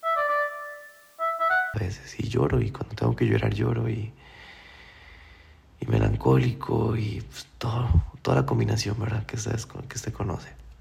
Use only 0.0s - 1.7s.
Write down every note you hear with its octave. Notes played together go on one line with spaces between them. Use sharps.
E5
D5
D5
E5
E5
F#5